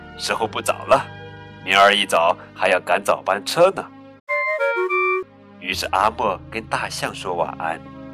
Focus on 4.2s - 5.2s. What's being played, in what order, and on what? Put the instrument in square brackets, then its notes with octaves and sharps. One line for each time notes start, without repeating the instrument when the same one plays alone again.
[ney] D5 [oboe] C6
[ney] D#5
[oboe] A#4 [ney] C#5
[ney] F#4
[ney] F#4 [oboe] D6